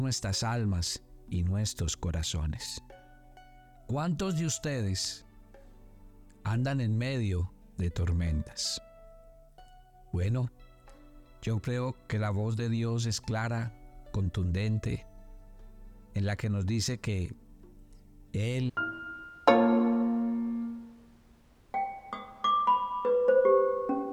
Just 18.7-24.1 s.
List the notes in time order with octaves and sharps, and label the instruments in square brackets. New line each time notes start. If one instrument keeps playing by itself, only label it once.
[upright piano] F6
[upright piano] A#3 A5 [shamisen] F4 C#5
[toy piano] G5
D#6
D6
B5
B4
C5
G4
C#4